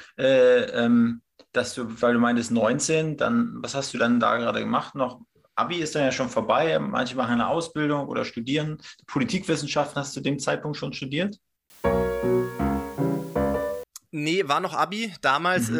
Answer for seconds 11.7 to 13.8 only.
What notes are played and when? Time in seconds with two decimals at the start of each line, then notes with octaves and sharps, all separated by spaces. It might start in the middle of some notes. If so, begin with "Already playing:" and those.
11.84 B1 A#4 C#5
12.23 B2 F#3
12.59 C#2
12.98 C#3 E3 G3
13.35 C#2 B4 D5
13.54 B4 D5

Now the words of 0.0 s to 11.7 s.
Äh, ähm, dass du, weil du meintest 19, dann, was hast du dann da gerade gemacht? Noch Abi ist dann ja schon vorbei. Manche machen eine Ausbildung oder studieren. Politikwissenschaften hast du zu dem Zeitpunkt schon studiert?